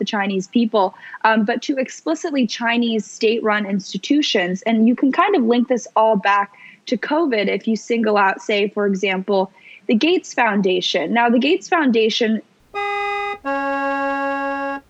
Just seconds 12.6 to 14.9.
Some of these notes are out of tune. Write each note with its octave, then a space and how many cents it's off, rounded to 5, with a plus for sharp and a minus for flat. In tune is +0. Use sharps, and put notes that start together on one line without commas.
G#4 -40 D#6 +0
C#4 +0 C#5 -15